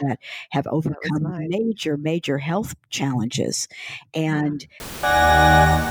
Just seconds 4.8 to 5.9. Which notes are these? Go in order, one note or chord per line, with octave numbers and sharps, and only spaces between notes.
D#2 D#3 D5 F#5 G#5 A#6